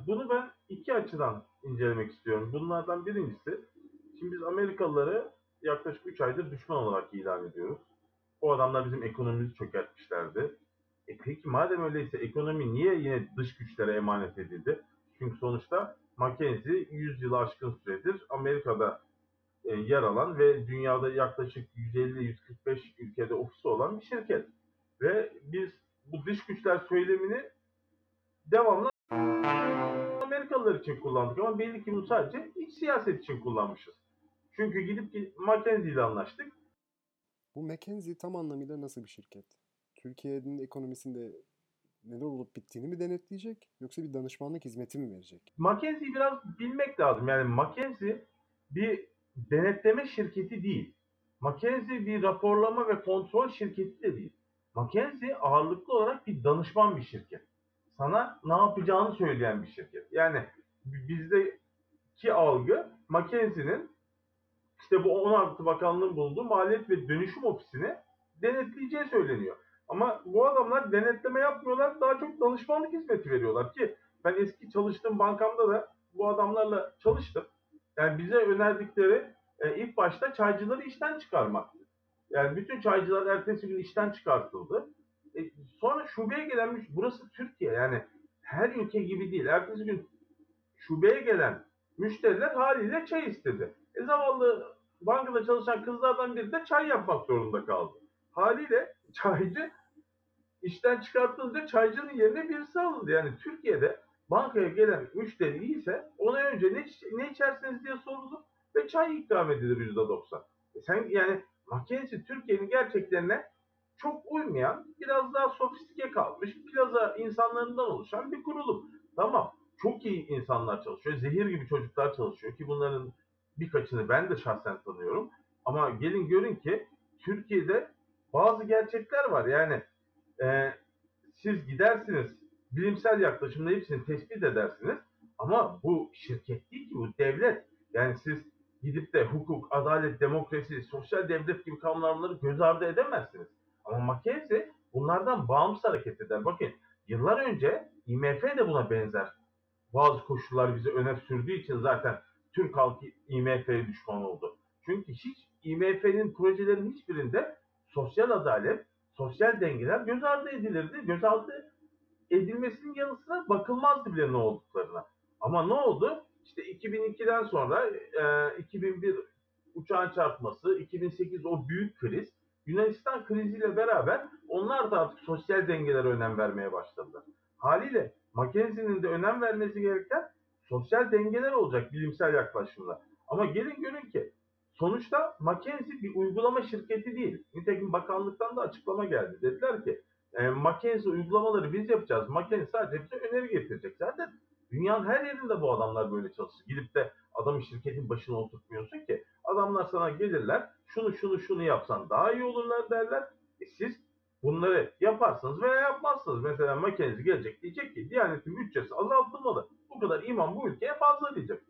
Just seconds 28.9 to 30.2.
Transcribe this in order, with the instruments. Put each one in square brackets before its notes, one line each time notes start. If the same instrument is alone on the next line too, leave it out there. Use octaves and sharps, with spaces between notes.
[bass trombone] A#2 [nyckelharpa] E4
[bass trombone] D3
[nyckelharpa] C4
[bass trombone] C3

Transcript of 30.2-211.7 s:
Amerikalılar için kullandık ama belli ki bunu sadece iç siyaset için kullanmışız. Çünkü gidip McKinsey ile anlaştık. Bu McKinsey tam anlamıyla nasıl bir şirket? Türkiye'nin ekonomisinde neler olup bittiğini mi denetleyecek yoksa bir danışmanlık hizmeti mi verecek? McKinsey'i biraz bilmek lazım. Yani McKinsey bir denetleme şirketi değil. McKinsey bir raporlama ve kontrol şirketi de değil. McKinsey ağırlıklı olarak bir danışman bir şirket. Sana ne yapacağını söyleyen bir şirket. Yani bizdeki algı McKinsey'nin işte bu 16 bakanlığın bulunduğu maliyet ve dönüşüm ofisini denetleyeceği söyleniyor. Ama bu adamlar denetleme yapmıyorlar. Daha çok danışmanlık hizmeti veriyorlar ki ben eski çalıştığım bankamda da bu adamlarla çalıştım. Yani bize önerdikleri e, ilk başta çaycıları işten çıkarmaktı. Yani bütün çaycılar ertesi gün işten çıkartıldı. E, sonra şubeye gelenmiş, burası Türkiye yani her ülke gibi değil. Ertesi gün şubeye gelen müşteriler haliyle çay istedi. E zavallı bankada çalışan kızlardan biri de çay yapmak zorunda kaldı. Haliyle çaycı işten çıkartılınca çaycının yerine birisi alındı. Yani Türkiye'de bankaya gelen müşteri iyiyse ona önce ne, ne içersiniz diye sorulur ve çay ikram edilir %90. E sen yani Mackenzie Türkiye'nin gerçeklerine çok uymayan, biraz daha sofistike kalmış, plaza insanlarından oluşan bir kurulum. Tamam, çok iyi insanlar çalışıyor, zehir gibi çocuklar çalışıyor ki bunların birkaçını ben de şahsen tanıyorum. Ama gelin görün ki Türkiye'de bazı gerçekler var. Yani e, siz gidersiniz bilimsel yaklaşımla hepsini tespit edersiniz. Ama bu şirket değil ki bu devlet. Yani siz gidip de hukuk, adalet, demokrasi, sosyal devlet gibi kavramları göz ardı edemezsiniz. Ama Mackenzie bunlardan bağımsız hareket eder. Bakın yıllar önce IMF de buna benzer bazı koşullar bize öne sürdüğü için zaten Türk halkı IMF'ye düşman oldu. Çünkü hiç IMF'nin projelerinin hiçbirinde sosyal adalet, sosyal dengeler göz ardı edilirdi. Göz ardı edilmesinin yanı sıra bakılmazdı bile ne olduklarına. Ama ne oldu? İşte 2002'den sonra e, 2001 uçağın çarpması, 2008 o büyük kriz, Yunanistan kriziyle beraber onlar da artık sosyal dengelere önem vermeye başladılar. Haliyle Mackenzie'nin de önem vermesi gereken sosyal dengeler olacak bilimsel yaklaşımla. Ama gelin görün ki sonuçta Mackenzie bir uygulama şirketi değil. Nitekim bakanlıktan da açıklama geldi. Dediler ki E, McKinsey uygulamaları biz yapacağız. McKinsey sadece bize öneri getirecek. Zaten dünyanın her yerinde bu adamlar böyle çalışır. Gidip de adamı şirketin başına oturtmuyorsun ki. Adamlar sana gelirler, şunu şunu şunu yapsan daha iyi olurlar derler. E siz bunları yaparsınız veya yapmazsınız. Mesela McKinsey gelecek diyecek ki Diyanet'in bütçesi azaltılmalı. Bu kadar imam bu ülkeye fazla diyecek.